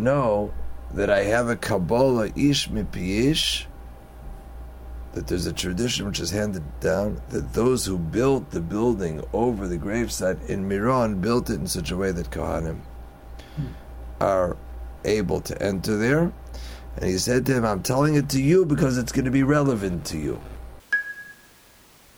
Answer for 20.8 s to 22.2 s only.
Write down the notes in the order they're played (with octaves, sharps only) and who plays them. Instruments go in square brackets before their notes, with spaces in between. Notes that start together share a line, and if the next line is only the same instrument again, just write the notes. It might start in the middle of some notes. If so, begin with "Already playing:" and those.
[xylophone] G#6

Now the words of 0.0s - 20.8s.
know that I have a Kabbalah ish mipiyish, that there's a tradition which is handed down that those who built the building over the gravesite in Meron built it in such a way that Kohanim are able to enter there. And he said to him, I'm telling it to you because it's going to be relevant to you.